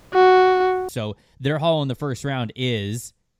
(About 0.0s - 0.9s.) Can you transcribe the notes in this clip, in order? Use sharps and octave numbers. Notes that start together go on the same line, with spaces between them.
F#4